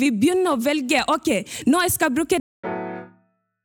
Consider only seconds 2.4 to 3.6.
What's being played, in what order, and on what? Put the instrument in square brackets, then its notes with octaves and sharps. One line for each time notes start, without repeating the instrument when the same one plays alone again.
[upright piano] A2 F#3 B3 E4 A4